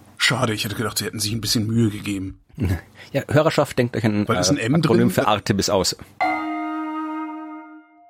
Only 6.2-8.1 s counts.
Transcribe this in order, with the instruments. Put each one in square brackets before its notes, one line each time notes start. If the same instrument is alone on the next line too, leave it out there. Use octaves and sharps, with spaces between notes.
[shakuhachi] D#4 [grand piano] F5 [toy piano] F#5